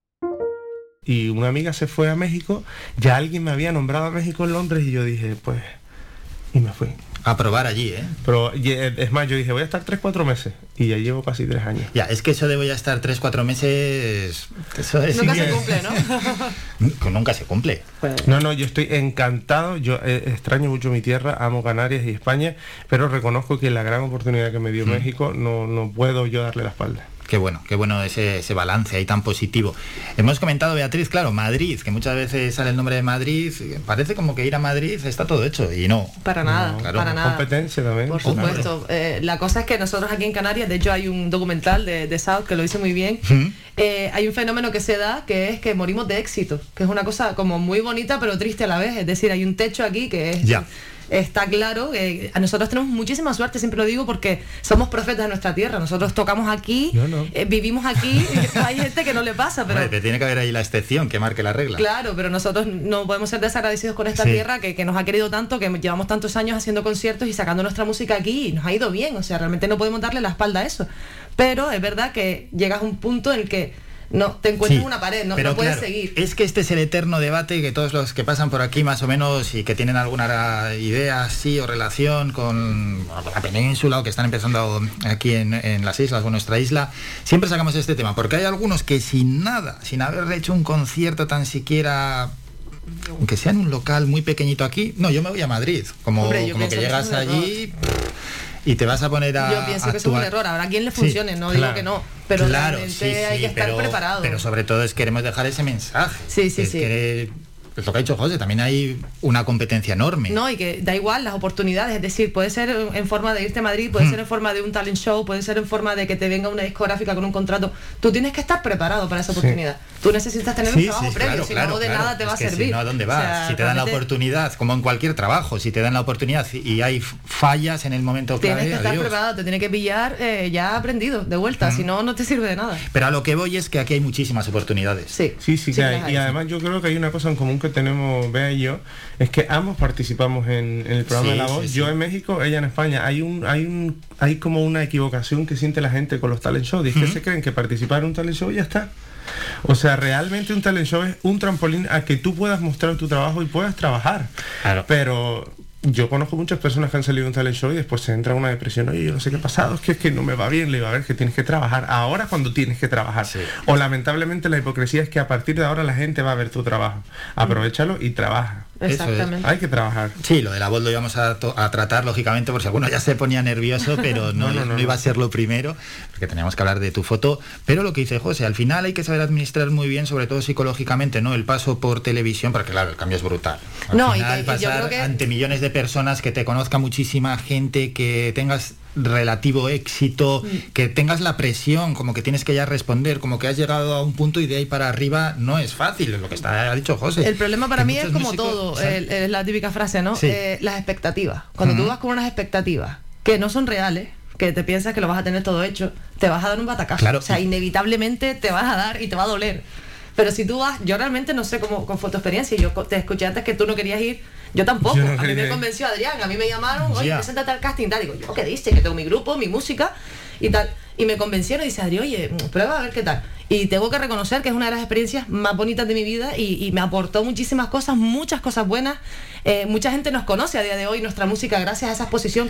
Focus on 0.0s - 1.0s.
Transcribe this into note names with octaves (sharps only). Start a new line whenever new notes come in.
F4
D5
A#4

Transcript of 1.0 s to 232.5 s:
Y una amiga se fue a México, ya alguien me había nombrado a México en Londres y yo dije, pues, y me fui. A probar allí, ¿eh? Pero eh, es más, yo dije, voy a estar 3-4 meses. Y ya llevo casi 3 años. Ya, es que eso de voy a estar 3-4 meses... Eso es Nunca se que- cumple, ¿no? que nunca se cumple. No, no, yo estoy encantado, yo eh, extraño mucho mi tierra, amo Canarias y España, pero reconozco que la gran oportunidad que me dio México no, no puedo yo darle la espalda. Qué bueno, qué bueno ese, ese balance ahí tan positivo. Hemos comentado, Beatriz, claro, Madrid, que muchas veces sale el nombre de Madrid, parece como que ir a Madrid está todo hecho, y no. Para nada, claro. para nada. Competencia también. Por supuesto. Eh, la cosa es que nosotros aquí en Canarias, de hecho hay un documental de, de South que lo dice muy bien, eh, hay un fenómeno que se da que es que morimos de éxito, que es una cosa como muy bonita pero triste a la vez. Es decir, hay un techo aquí que es... Ya. Está claro, que a nosotros tenemos muchísima suerte, siempre lo digo, porque somos profetas de nuestra tierra. Nosotros tocamos aquí, no. eh, vivimos aquí, y hay gente que no le pasa, pero tiene que haber ahí la excepción que marque la regla. Claro, pero nosotros no podemos ser desagradecidos con esta Sí. tierra que, que nos ha querido tanto, que llevamos tantos años haciendo conciertos y sacando nuestra música aquí y nos ha ido bien. O sea, realmente no podemos darle la espalda a eso. Pero es verdad que llegas a un punto en el que no te encuentras Sí, una pared, no, pero no puedes claro, seguir. Es que este es el eterno debate que todos los que pasan por aquí más o menos y que tienen alguna idea así o relación con la península o que están empezando aquí en, en las islas o en nuestra isla, siempre sacamos este tema, porque hay algunos que sin nada, sin haber hecho un concierto tan siquiera aunque sea en un local muy pequeñito aquí, no, yo me voy a Madrid, como, Hombre, como que llegas allí y te vas a poner a Yo pienso que es un error. Habrá quien le Sí, funcione, no digo claro. que no. Pero Claro, realmente sí, hay que estar pero- preparado. Pero sobre todo es queremos dejar ese mensaje. Sí, sí, Es sí. Lo que ha dicho José, también hay una competencia enorme. No, y que da igual las oportunidades, es decir, puede ser en forma de irte a Madrid, puede Mm. ser en forma de un talent show, puede ser en forma de que te venga una discográfica con un contrato. Tú tienes que estar preparado para esa Sí. oportunidad. Tú necesitas tener Sí, un trabajo sí, previo, claro, si claro, no de claro. nada te va Es que a servir. Si no, ¿a dónde O vas? sea, si te dan la oportunidad, como en cualquier trabajo, si te dan la oportunidad y hay fallas en el momento Tienes clave, que estar adiós. preparado, te tiene que pillar eh, ya aprendido, de vuelta, si no, no te sirve de nada. Pero a lo que voy es que aquí hay muchísimas oportunidades. Sí. Sí, sí, que hay. Y además yo creo que hay una cosa en común que tenemos Bea y yo, es que ambos participamos en, en el programa Sí, de La Voz. sí, sí. Yo en México, ella en España. Hay un, hay un, hay como una equivocación que siente la gente con los talent shows. y Es que se creen que participar en un talent show ya está. O sea, realmente un talent show es un trampolín a que tú puedas mostrar tu trabajo y puedas trabajar. Pero yo conozco muchas personas que han salido de un talent show y después se entra en una depresión. Oye, yo no sé qué ha pasado, es que, es que no me va bien. Le digo, a ver, que tienes que trabajar. Ahora cuando tienes que trabajar. O lamentablemente la hipocresía es que a partir de ahora la gente va a ver tu trabajo. Aprovechalo y trabaja. Exactamente. Hay que trabajar. Sí, lo de la voz lo íbamos a, tratar, lógicamente, por si alguno ya se ponía nervioso, pero no, No, no, no, no iba a ser lo primero, porque teníamos que hablar de tu foto. Pero lo que dice José, al final hay que saber administrar muy bien, sobre todo psicológicamente, ¿no? El paso por televisión, porque claro, el cambio es brutal. Al No, y final, que- y yo pasar creo que- ante millones de personas, que te conozca muchísima gente, que tengas relativo éxito, que tengas la presión, como que tienes que ya responder, como que has llegado a un punto y de ahí para arriba no es fácil, lo que está, ha dicho José. El problema para mí es como músicos- todo, el- es la típica frase, ¿no? Sí. Eh, las expectativas. Cuando tú vas con unas expectativas que no son reales, que te piensas que lo vas a tener todo hecho, te vas a dar un batacazo. Claro. O sea, inevitablemente te vas a dar y te va a doler. Pero si tú vas, yo realmente no sé cómo, cómo fue tu experiencia. Yo te escuché antes que tú no querías ir. Yo tampoco. Yo no a mí me convenció Adrián. A mí me llamaron, oye, Ya. preséntate al casting. Tal. Digo, yo qué dice, que tengo mi grupo, mi música y tal. Y me convencieron y dice, Adrián, oye, prueba a ver qué tal. Y tengo que reconocer que es una de las experiencias más bonitas de mi vida y, y me aportó muchísimas cosas, muchas cosas buenas. Eh, mucha gente nos conoce a día de hoy nuestra música gracias a esa exposición